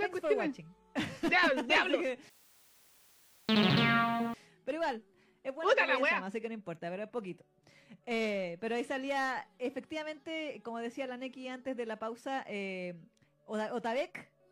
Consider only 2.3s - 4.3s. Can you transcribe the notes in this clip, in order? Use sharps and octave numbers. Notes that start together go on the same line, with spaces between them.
A3
G#3
F#3
C#3
A#3